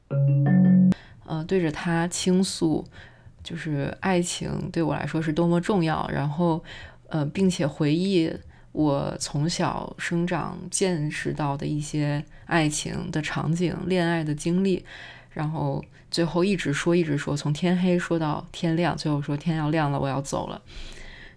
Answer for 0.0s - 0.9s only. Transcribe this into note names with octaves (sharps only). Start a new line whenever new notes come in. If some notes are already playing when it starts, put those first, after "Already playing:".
C#3
D4
F#3
F#3